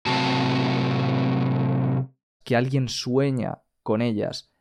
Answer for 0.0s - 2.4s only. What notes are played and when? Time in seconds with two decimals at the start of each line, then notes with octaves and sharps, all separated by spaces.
0.06 A2 C3 F#3 C4 F#4 A5